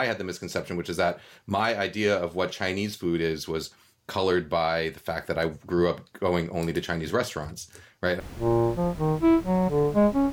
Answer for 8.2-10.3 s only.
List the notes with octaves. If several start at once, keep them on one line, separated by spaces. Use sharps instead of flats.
A#2
F3
D#3
E4
F#3
D3
G#3
C#4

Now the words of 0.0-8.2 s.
had the misconception, which is that my idea of what Chinese food is was colored by the fact that I grew up going only to Chinese restaurants, right?